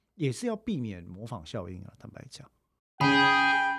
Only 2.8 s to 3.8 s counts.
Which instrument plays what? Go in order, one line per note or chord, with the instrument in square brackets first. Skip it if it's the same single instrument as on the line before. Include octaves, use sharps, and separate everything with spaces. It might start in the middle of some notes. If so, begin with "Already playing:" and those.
[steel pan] C#3 [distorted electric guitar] G#4 [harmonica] G5 [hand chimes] B5